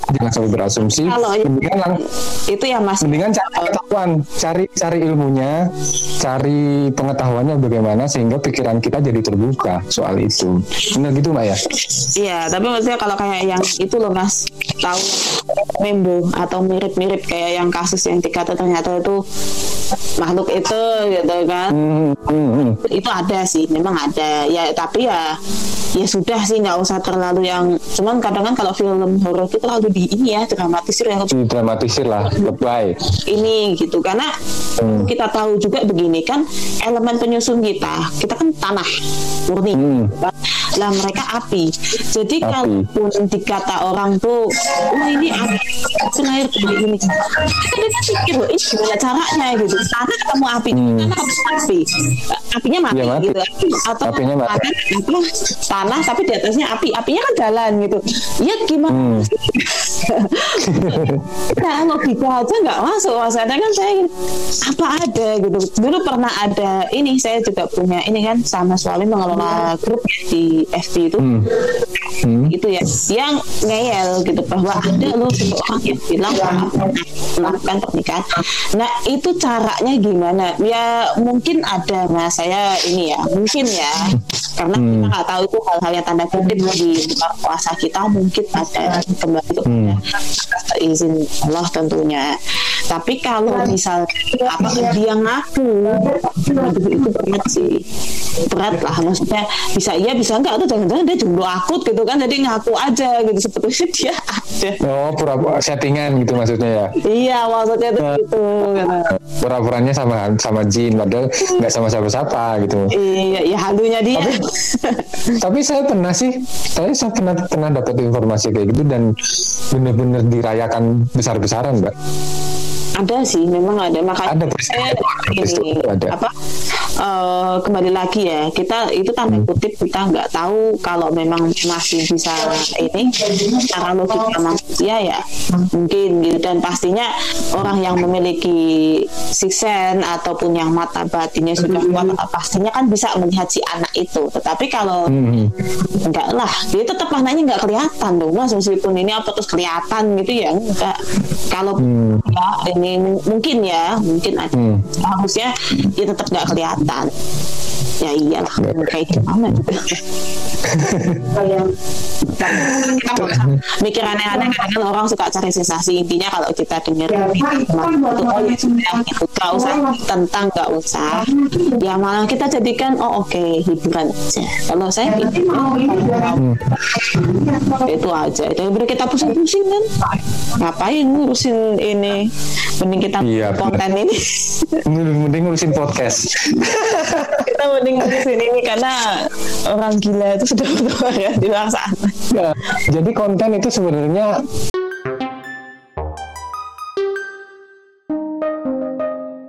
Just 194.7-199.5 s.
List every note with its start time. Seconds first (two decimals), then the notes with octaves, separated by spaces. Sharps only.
194.74 F#4
194.91 G6
195.05 C3
195.20 C4
195.44 A6
195.97 D#2
196.17 G5
196.36 B5
196.53 D#6
196.78 D#6
196.97 G4
197.16 G6
198.10 D#4
198.42 D#5
198.65 C4
198.81 D#5
199.00 D#5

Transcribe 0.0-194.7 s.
Jangan sampai berasumsi. Kalau mendingan itu ya mas mendingan cari pengetahuan cari cari ilmunya cari pengetahuannya bagaimana sehingga pikiran kita jadi terbuka soal itu. Benar gitu mbak ya? Iya tapi maksudnya kalau kayak yang itu loh mas. Tahu membo atau mirip-mirip kayak yang kasus yang dikata ternyata itu makhluk itu gitu kan? Hmm, hmm, hmm. Itu ada sih memang ada ya tapi ya ya sudah sih nggak usah terlalu yang cuman kadang kan kalau film horor itu terlalu di ini ya dramatisir ya dramatisir lah lebay ini gitu karena hmm. kita tahu juga begini kan elemen penyusun kita kita kan tanah murni hmm. Lah mereka api. Jadi Api. kalaupun dikata orang tuh wah ini api sengair dari ini. Kita kan pikir loh ini gimana caranya gitu. Tanah ketemu api tanah ketemu api apinya mati, Iya, mati. gitu. Atau Apinya mati. tanah, apa, tanah tapi di atasnya api. Apinya kan jalan gitu. Ya gimana? Hmm. Nah, logika aja nggak masuk maksudnya kan saya apa ada? Gitu. Dulu pernah ada ini saya juga punya ini kan sama suami mengelola grup ya di FB itu. Hmm. Hmm. gitu ya. Yang ngeyel gitu bahwa ada loh seseorang yang bilang bahwa melakukan pernikahan. Nah itu caranya gimana? Ya mungkin ada mas. Saya ini ya mungkin ya. Karena kita nggak tahu itu hal-hal yang tanda kutip di luar kuasa kita mungkin ada kembali itu Hmm. izin Allah tentunya tapi kalau misal apa dia ngaku aduh, itu berat sih. Berat lah maksudnya bisa iya bisa enggak. Atau jangan-jangan dia jomblo akut gitu kan jadi ngaku aja gitu. Sebetulnya dia ada. Oh, pura-pura settingan gitu maksudnya ya. iya maksudnya itu gitu gitu. Pura-puranya sama sama jin padahal nggak sama siapa-siapa gitu. iya ya halunya dia. Tapi saya pernah sih, saya, saya pernah pernah dapat informasi kayak gitu dan benar-benar dirayakan besar-besaran, Mbak. Ada sih memang ada. Makanya Ada itu ada. apa eh, kembali lagi ya kita itu tanda Hmm. kutip kita nggak tahu kalau memang masih bisa ini secara logika manusia ya mungkin gitu dan pastinya orang yang memiliki siksen ataupun yang mata batinnya sudah kuat pastinya kan bisa melihat si anak itu tetapi kalau Hmm. enggak lah dia tetap anaknya nggak kelihatan dong mas meskipun ini apa terus kelihatan gitu ya enggak kalau Hmm. ya ini mung- mungkin ya mungkin ada Hmm. harusnya dia tetap nggak kelihatan bạn. Ya iyalah kayak gimana juga. Nggak usah mikir aneh-aneh kadang orang suka cari sensasi. Intinya kalau kita dengar itu oh ya sudah gitu nggak usah tentang nggak usah. Ya malah kita jadikan oh oke hiburan aja. Kalau saya gitu itu aja. Daripada kita pusing-pusing kan. Ngapain ngurusin ini? Mending kita Iya, konten ini. Mending ngurusin podcast. kita mending ngurusin ini karena orang gila itu sudah ya di luar sana. Ya, jadi konten itu sebenarnya